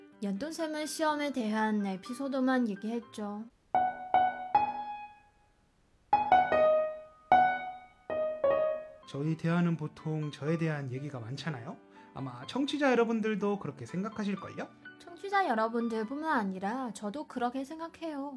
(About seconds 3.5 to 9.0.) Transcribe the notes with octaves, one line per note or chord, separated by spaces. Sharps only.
F#5
F#5
G#5
G#5
F#5
D#5
F#5
D#5
C#5
D#5